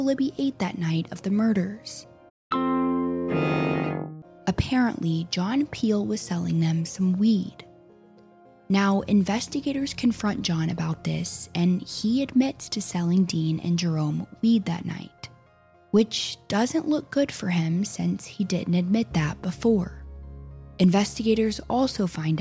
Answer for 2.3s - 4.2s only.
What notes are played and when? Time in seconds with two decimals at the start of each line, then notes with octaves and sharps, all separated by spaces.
2.52 F2 C4 C6 E6
3.30 F#1 D#3